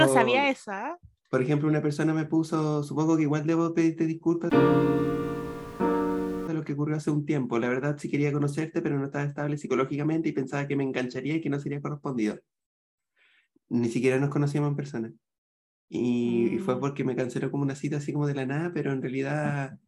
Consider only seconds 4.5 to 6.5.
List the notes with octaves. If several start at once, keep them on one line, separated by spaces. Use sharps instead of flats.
C#3 F3 A#3 D4
F#3 A#3 D4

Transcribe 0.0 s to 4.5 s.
no sabía esa. Por ejemplo, una persona me puso, supongo que igual debo pedirte disculpas